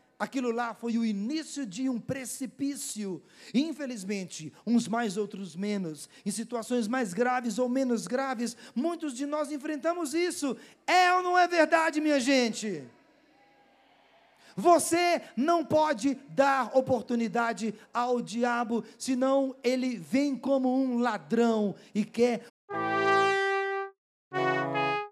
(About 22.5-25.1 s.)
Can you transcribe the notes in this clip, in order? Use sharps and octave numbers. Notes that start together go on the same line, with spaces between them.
A2 E3 G4
C#3 E3 F#4
G#4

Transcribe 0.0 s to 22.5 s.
aquilo lá foi o início de um precipício. Infelizmente, uns mais, outros menos, em situações mais graves ou menos graves, muitos de nós enfrentamos isso. É ou não é verdade, minha gente? Você não pode dar oportunidade ao diabo, senão ele vem como um ladrão e quer